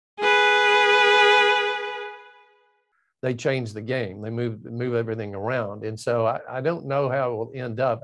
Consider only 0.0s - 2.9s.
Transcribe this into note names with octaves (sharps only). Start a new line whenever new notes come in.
G#4 B4